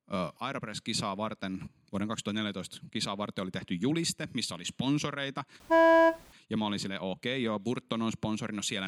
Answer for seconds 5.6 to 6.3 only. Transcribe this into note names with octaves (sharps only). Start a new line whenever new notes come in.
E4